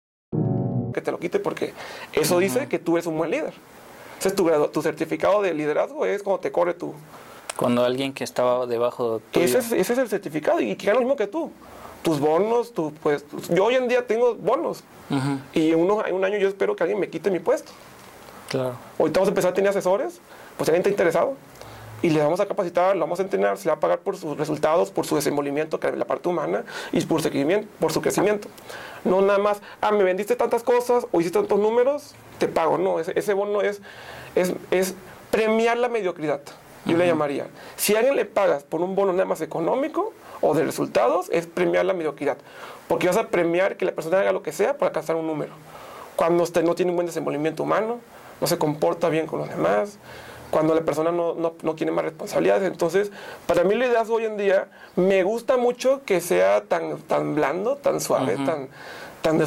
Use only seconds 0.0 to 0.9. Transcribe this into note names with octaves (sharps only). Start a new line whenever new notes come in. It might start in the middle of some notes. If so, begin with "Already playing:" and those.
A#2 D#3 F#3 A3
C#3
C3
B2